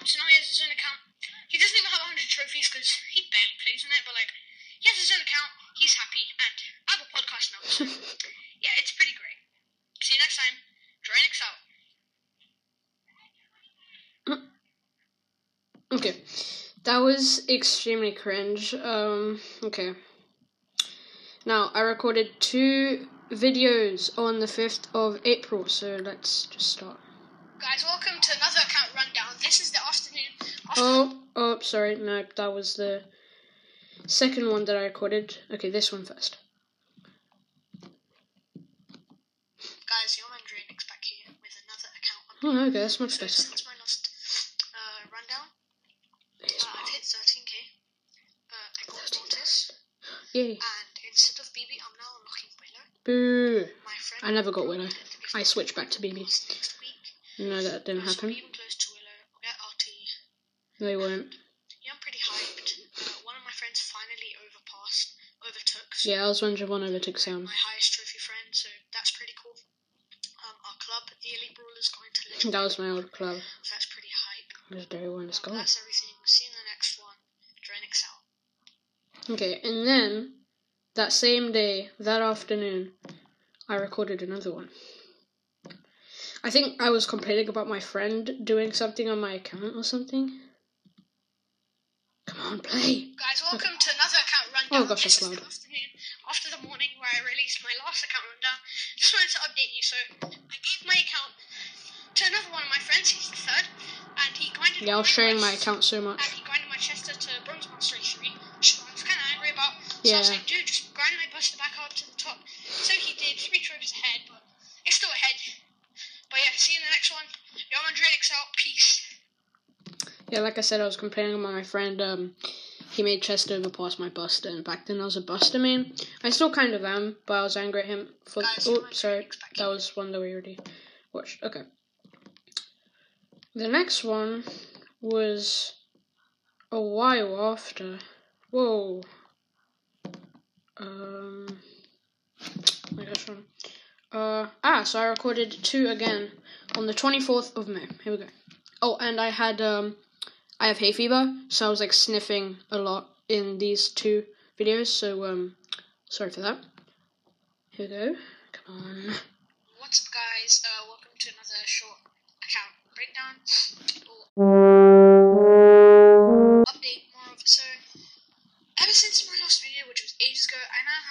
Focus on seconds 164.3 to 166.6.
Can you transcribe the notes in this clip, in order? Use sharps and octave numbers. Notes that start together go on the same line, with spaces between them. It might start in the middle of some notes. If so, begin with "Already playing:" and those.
G3
G#3
A#3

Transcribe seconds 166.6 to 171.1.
update more of. So, ever since my last video, which was ages ago, I now